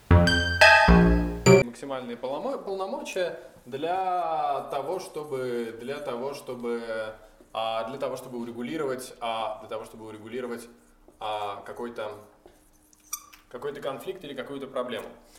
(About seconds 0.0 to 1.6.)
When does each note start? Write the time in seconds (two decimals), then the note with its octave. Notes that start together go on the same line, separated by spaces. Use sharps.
0.11 F2
0.27 G6
0.61 D#5 E5 G#5 A5 G6 G#6
0.88 A#1
1.46 C3 F#3 D7